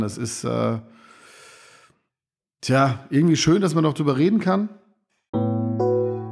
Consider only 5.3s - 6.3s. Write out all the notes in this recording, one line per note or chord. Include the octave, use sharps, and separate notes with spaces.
A2 B3
F#4 B4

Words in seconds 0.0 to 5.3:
Das ist, äh, tja, irgendwie schön, dass man noch drüber reden kann.